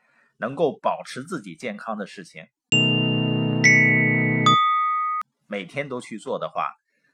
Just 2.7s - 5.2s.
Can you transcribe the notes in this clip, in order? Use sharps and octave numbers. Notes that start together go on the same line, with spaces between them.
B2 D#3 A3 F7
B6 C#7
D#6